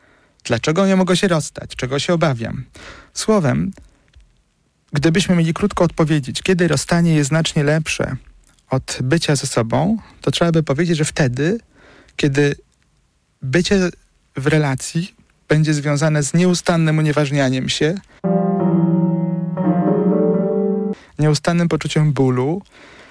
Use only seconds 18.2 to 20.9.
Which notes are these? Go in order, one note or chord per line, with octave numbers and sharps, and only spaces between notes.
F3 G3
E3 F#3
F#3
D#3 F3
G3
F#3 G#3
G3 A3
G3 A3